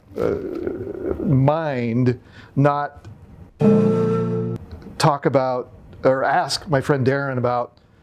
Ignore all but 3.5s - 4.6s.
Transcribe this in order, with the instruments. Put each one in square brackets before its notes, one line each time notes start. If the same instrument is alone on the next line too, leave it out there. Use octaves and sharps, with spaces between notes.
[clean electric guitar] A#2 [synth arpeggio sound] D3 G#3 [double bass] F3 [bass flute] A4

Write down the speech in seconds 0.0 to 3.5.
uh, mind not